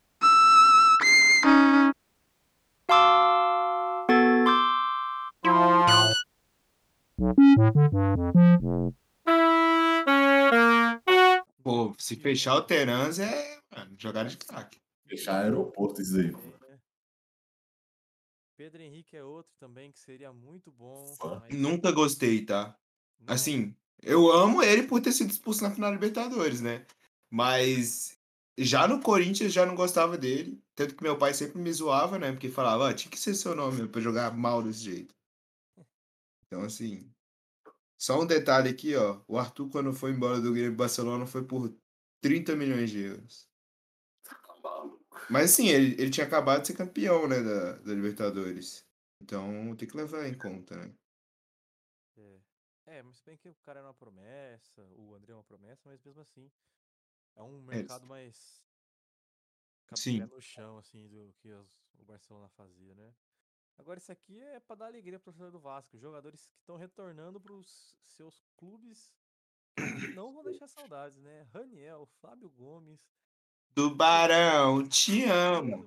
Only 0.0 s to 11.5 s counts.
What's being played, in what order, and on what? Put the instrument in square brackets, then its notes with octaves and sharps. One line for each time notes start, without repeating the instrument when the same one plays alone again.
[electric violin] E6
C7
C#4 D#4
[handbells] F#4 F5 A5 C6 D6 E6
B3 F#4 A4 G#6 A6
C6 D6 E6 G6
[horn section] F3 [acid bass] E4 [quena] C6
[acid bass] A2 [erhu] F#6
[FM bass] B1
C#4
A2
D3
G2
F2
F3
F1
[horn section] E4
C#4
A#3
F#4